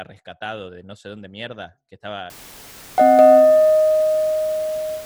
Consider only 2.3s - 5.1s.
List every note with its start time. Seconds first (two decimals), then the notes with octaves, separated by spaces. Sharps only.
2.98 C4 D#5 F#5
3.19 D#5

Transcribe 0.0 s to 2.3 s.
rescatado de no sé dónde mierda, que estaba...